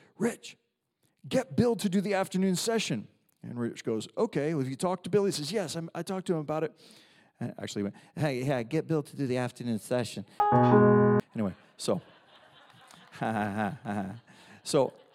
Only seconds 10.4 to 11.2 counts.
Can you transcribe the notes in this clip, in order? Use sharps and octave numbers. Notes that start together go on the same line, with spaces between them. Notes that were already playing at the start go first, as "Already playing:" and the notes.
Already playing: G#4
B2
G#3